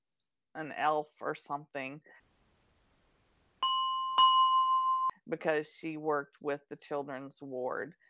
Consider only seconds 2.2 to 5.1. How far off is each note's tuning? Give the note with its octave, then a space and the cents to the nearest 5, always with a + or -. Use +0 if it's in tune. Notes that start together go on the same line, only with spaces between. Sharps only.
C6 +5
C6 -5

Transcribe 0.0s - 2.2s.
an elf or something